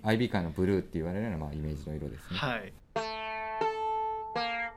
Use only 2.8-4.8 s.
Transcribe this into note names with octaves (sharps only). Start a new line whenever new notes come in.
A3
A4
A#3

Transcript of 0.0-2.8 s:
IB 界のブルーって言われるようなまあイメージの色ですね。はい。